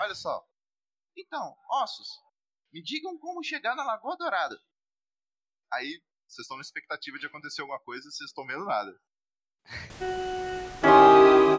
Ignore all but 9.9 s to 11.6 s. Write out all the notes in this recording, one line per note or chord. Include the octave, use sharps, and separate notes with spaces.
F#4
D#3 C#4 E4 G4 C6 D#6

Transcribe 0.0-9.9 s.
Olha só. Então, ossos, me digam como chegar na Lagoa Dourada. Aí, vocês estão na expectativa de acontecer alguma coisa e vocês estão vendo nada.